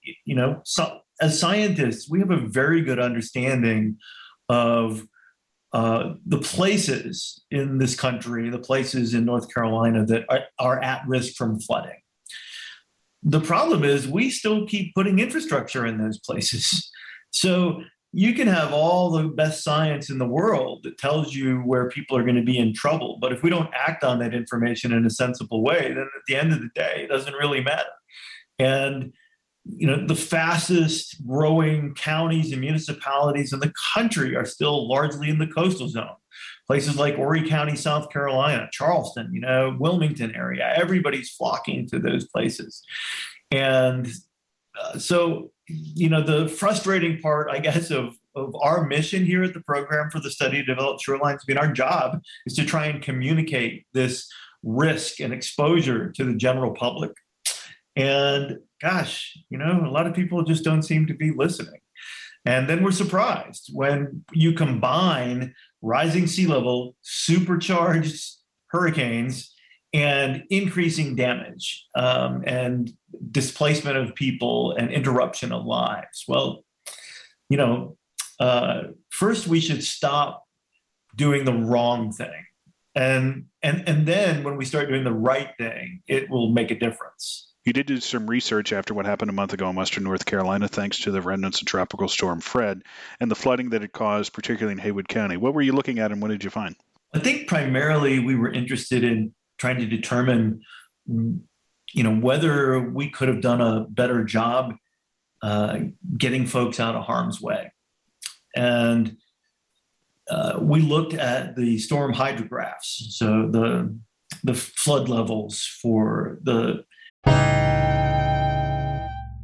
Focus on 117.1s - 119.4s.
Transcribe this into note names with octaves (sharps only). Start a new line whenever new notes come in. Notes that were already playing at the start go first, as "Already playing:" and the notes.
C2 A2 C#3 E3 D#4 G5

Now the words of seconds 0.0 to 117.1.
you know, so, as scientists, we have a very good understanding of uh, the places in this country, the places in North Carolina that are, are at risk from flooding. The problem is we still keep putting infrastructure in those places. So you can have all the best science in the world that tells you where people are going to be in trouble. But if we don't act on that information in a sensible way, then at the end of the day, it doesn't really matter. And you know the fastest growing counties and municipalities in the country are still largely in the coastal zone places like Horry County, South Carolina, Charleston, you know, Wilmington area. Everybody's flocking to those places. And uh, so, you know, the frustrating part, I guess, of, of our mission here at the Program for the Study of Developed Shorelines, I mean, our job is to try and communicate this risk and exposure to the general public. And gosh, you know, a lot of people just don't seem to be listening. And then we're surprised when you combine rising sea level, supercharged hurricanes, and increasing damage um, and displacement of people and interruption of lives. Well, you know, uh, first we should stop doing the wrong thing. And, and, and then when we start doing the right thing, it will make a difference. You did do some research after what happened a month ago in western North Carolina, thanks to the remnants of Tropical Storm Fred and the flooding that it caused, particularly in Haywood County. What were you looking at and what did you find? I think primarily we were interested in trying to determine, you know, whether we could have done a better job uh, getting folks out of harm's way. And uh, we looked at the storm hydrographs, so the the flood levels for the